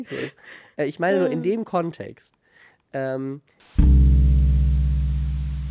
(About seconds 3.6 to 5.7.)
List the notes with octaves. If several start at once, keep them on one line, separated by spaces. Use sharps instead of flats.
C2 D3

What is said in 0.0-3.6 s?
nicht so ist. Äh, ich meine nur in dem Kontext. Ähm,